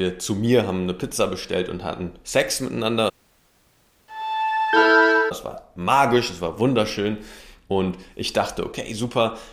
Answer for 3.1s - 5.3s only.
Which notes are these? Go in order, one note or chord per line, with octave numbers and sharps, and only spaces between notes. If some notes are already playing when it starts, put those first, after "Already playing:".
A5
E4 A4 E6 F6 G6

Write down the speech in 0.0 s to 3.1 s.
wir zu mir, haben eine Pizza bestellt und hatten Sex miteinander.